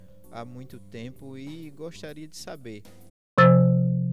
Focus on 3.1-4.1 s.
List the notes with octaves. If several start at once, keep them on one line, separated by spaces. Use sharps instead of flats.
C3 F3 C5 E6 A6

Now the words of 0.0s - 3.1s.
há muito tempo e gostaria de saber